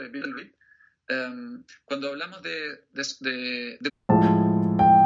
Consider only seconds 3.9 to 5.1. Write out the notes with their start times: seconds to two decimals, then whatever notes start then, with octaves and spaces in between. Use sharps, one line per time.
4.09 A2 F3 G#3 A5
4.79 G5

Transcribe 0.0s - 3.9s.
de Bill em, cuando hablamos de, de,